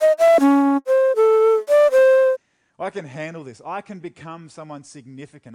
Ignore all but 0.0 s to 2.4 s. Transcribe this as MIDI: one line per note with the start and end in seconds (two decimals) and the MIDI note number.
0.01 0.12 75
0.19 0.37 76
0.40 0.77 61
0.87 1.12 72
1.16 1.56 69
1.69 1.87 74
1.92 2.30 72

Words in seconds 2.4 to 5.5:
I can handle this. I can become someone significant.